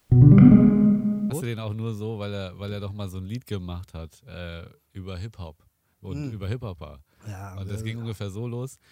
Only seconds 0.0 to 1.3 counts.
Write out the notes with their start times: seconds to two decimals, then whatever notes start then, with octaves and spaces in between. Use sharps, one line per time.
0.12 B2
0.21 D3
0.31 G3
0.41 B3
0.51 G#3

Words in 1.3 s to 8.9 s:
hasse den auch nur so, weil er, weil er doch mal so ein Lied gemacht hat äh, über Hip-Hop und über Hip-Hopper. Ja, und das ging ungefähr so los.